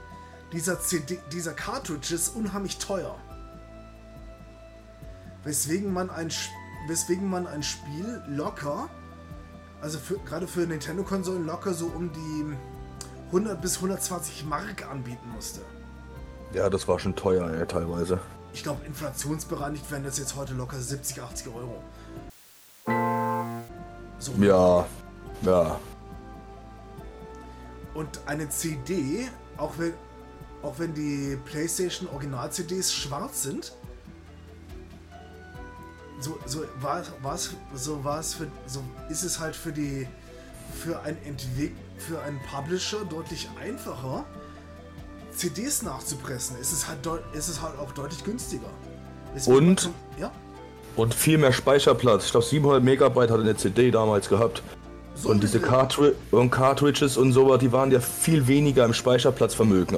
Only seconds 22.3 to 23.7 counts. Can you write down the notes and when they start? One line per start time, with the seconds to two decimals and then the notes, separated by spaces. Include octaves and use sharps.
22.87 A#2 F4 A4 C5 B6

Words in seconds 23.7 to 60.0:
So. Ja, ja. Und eine CD, auch wenn, auch wenn die PlayStation Original-CDs schwarz sind, so, so war es so war's für so ist es halt für die für ein Entwick für einen Publisher deutlich einfacher CDs nachzupressen, ist es halt, ist es halt auch deutlich günstiger. Und, ja? und viel mehr Speicherplatz. Ich glaube 700 Megabyte hat eine CD damals gehabt. So und diese Cartri und Cartridges und sowas, die waren ja viel weniger im Speicherplatzvermögen